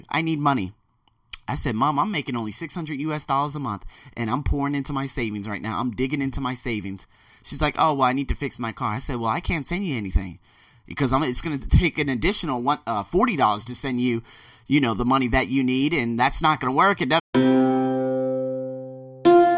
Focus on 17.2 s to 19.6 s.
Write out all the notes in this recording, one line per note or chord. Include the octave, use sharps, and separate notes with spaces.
C3
F4